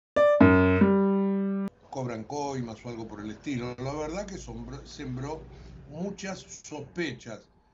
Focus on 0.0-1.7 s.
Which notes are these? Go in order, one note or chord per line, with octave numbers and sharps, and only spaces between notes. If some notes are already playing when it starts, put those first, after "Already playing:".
D5
F#2
G3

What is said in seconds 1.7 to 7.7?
cobran coimas o algo por el estilo. La verdad que sembró muchas sospechas